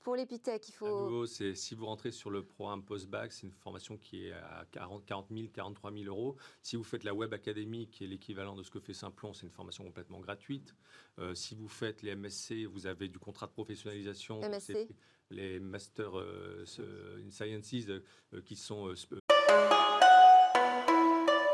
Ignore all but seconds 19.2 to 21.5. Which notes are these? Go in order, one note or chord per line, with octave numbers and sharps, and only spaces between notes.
D5
G#3
G#4
F#5
B3
E4
D5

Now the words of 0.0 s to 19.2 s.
Pour l'épithèque, il faut. À nouveau, c'est si vous rentrez sur le programme post-bac, c'est une formation qui est à 40, 40 000, 43 000 euros. Si vous faites la Web Academy, qui est l'équivalent de ce que fait Simplon, c'est une formation complètement gratuite. Euh, si vous faites les MSC, vous avez du contrat de professionnalisation. MSC les Master euh, in Sciences euh, qui sont